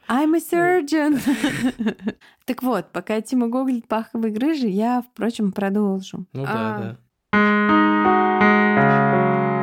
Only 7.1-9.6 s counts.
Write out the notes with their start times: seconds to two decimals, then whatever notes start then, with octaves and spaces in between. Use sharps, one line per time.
7.33 G#3
7.69 D#4
8.05 F#4
8.41 G#3
8.77 C#3
9.13 F#3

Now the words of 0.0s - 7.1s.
I'm a surgeon. так вот, пока Тима гуглит паховые грыжи, я, впрочем, продолжу. Ну да, а, да.